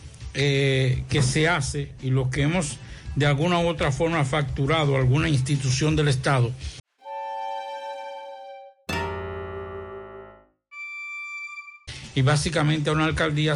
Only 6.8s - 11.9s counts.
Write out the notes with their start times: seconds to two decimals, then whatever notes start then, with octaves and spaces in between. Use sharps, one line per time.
7.05 C#5 G5 A5
8.89 G#1 F2 G4 A#4 A5
10.73 D6